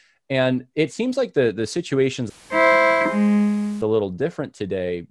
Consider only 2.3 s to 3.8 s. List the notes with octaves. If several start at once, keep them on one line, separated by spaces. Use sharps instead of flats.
E4 C5
G#3